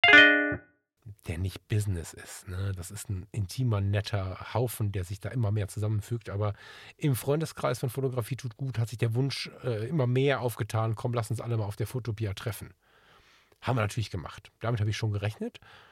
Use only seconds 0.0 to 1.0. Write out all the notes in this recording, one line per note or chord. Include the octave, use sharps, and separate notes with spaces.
D4 G#4 D#5 F5